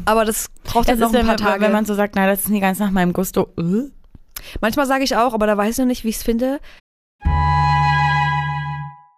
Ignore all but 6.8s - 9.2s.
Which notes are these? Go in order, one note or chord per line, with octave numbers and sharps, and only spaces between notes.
D#2 D3 G#5 B5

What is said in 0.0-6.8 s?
Aber das braucht dann noch ist, ein paar Tage. wenn man so sagt, na, das ist nie ganz nach meinem Gusto. Äh? Manchmal sage ich auch, aber da weiß ich noch nicht, wie ich es finde.